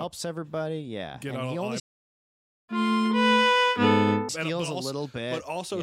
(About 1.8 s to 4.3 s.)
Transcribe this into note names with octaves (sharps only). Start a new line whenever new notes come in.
A3 F4 C6
B4
G#2 B3 A4